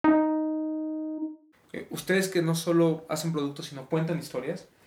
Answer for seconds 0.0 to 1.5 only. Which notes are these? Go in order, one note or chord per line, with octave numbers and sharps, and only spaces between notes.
D#4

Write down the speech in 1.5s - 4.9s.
Eh, ustedes que no solo hacen productos, sino cuentan historias,